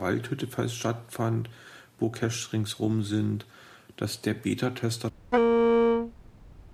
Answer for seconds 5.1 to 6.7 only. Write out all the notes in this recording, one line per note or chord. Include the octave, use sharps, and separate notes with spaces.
B3
A#3